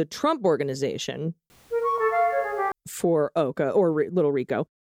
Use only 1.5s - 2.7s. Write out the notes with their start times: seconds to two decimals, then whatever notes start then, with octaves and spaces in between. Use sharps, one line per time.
1.71 A#4
1.83 C#6
1.99 A4
2.11 F5
2.31 C#5
2.43 G#4
2.56 G4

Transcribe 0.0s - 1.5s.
Trump organization